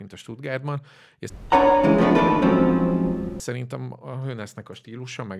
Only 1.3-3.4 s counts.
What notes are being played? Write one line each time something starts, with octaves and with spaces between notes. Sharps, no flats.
D4 B4 C#5 F#5 A#5
C#3 E3 G#3
F3 G3 A3 B3 D4
D#2 D4 D#4 A4 B4
G#2 F3 F#3 C4 C#4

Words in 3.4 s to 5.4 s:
szerintem a Hönesnek a stílusa, meg